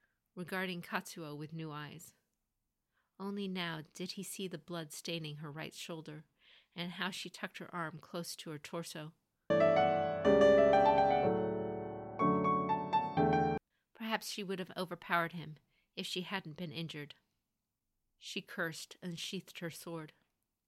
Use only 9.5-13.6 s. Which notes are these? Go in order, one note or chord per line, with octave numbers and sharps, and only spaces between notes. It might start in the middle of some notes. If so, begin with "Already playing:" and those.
Already playing: G2 E3 A3 C#5 D5
E5
F#5
C#2 C#3 G3 D5
D5
E5
G5
A5
G5
F#5
A2 F#3 A3
F#2 D3 F#3 A3 C#6
C#6
A5
A5
E2 D3 A3 G5
G5